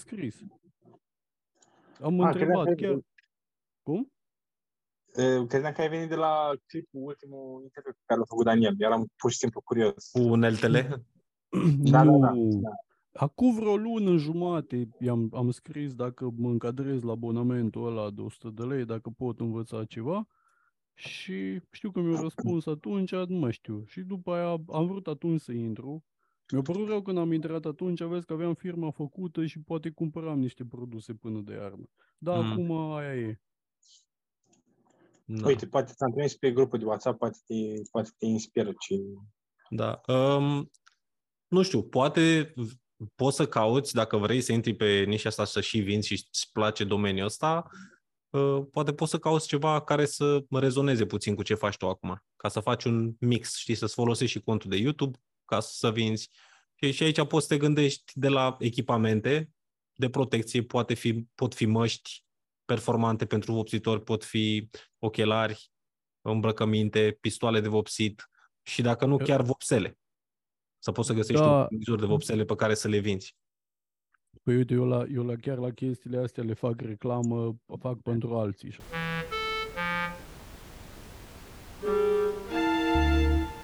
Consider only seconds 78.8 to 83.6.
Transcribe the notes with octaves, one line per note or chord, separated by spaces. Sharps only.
E3
A4
F3
G3 G#4
E4 A#4 F5 A5
D2